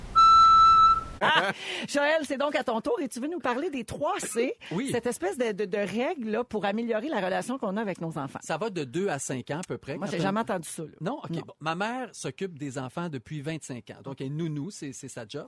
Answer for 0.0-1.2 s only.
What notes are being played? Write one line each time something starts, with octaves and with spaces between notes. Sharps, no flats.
E6